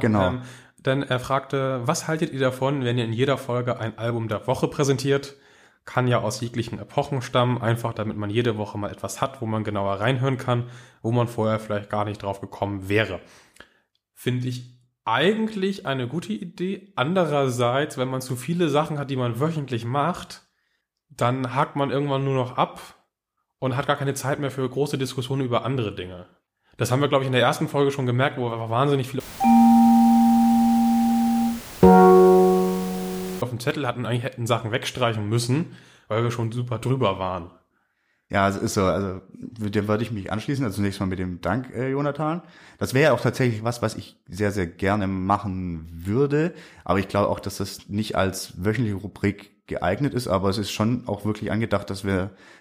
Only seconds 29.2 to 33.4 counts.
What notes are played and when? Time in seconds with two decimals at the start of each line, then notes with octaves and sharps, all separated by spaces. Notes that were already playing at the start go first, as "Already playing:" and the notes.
29.40 A#3 G5
31.83 F#3 F#4 A#4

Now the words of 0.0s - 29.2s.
Genau. Ähm, denn er fragte, was haltet ihr davon, wenn ihr in jeder Folge ein Album der Woche präsentiert? Kann ja aus jeglichen Epochen stammen, einfach damit man jede Woche mal etwas hat, wo man genauer reinhören kann, wo man vorher vielleicht gar nicht drauf gekommen wäre. Finde ich eigentlich eine gute Idee. Andererseits, wenn man zu viele Sachen hat, die man wöchentlich macht, dann hakt man irgendwann nur noch ab und hat gar keine Zeit mehr für große Diskussionen über andere Dinge. Das haben wir, glaube ich, in der ersten Folge schon gemerkt, wo wir wahnsinnig viel